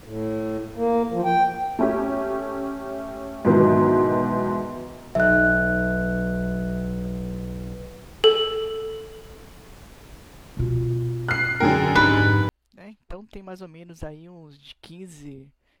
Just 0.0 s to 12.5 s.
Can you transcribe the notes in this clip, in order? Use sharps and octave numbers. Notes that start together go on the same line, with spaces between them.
A2
A#3
F3
G5
A3 C#4 G4
G#2 B2 D#3 E3 F#3
B1 E5 F#6
A4
B2 F4
F6 F#6 C7
F#2 D3 D4 G#4 A#4 G5
F2 G#2 D#4 G4 B4 B5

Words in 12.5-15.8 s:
né? Então tem mais ou menos aí uns de 15,